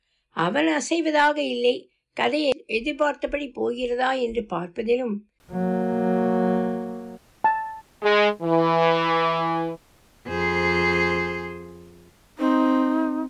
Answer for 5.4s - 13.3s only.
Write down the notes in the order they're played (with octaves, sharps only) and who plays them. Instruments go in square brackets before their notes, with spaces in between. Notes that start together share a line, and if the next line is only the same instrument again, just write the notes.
[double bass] F#3 A#3
[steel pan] A5
[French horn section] G#3
E3
[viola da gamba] F2 G#4 C5
[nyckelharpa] C4 [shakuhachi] D#4